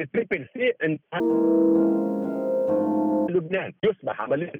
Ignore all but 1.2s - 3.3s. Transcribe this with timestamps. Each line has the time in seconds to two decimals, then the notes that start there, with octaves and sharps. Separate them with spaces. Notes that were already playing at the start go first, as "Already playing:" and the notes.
Already playing: A#3 E4
1.29 E3 G#3 C#4
1.75 C3 F3 G#3 C#4
2.22 C3 F3 G#3 C#4
2.67 G#2 F3 A3